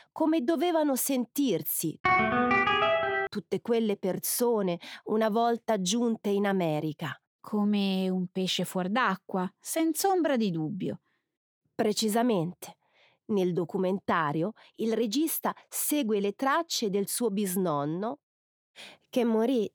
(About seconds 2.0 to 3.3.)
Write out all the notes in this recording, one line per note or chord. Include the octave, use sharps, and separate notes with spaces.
F#4
A3
B3
G4
G#4
E5
G4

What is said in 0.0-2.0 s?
come dovevano sentirsi